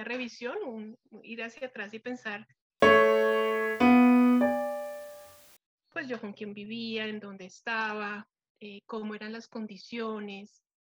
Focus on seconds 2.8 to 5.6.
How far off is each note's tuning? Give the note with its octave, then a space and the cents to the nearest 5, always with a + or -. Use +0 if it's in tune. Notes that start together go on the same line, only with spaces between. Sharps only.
A3 +0 C#5 +0
B3 +0 F4 +0
D5 +0 G#5 -30